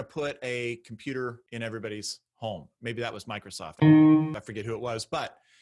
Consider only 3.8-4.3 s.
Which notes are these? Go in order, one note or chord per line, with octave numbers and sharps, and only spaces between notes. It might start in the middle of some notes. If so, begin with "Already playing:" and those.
D#3